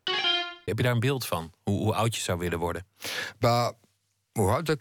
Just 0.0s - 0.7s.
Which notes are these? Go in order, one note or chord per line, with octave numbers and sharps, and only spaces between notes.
F#4
G#4
G5
F4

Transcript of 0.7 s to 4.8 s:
heb je daar een beeld van? Hoe, hoe oud je zou willen worden? Maar hoe oud ik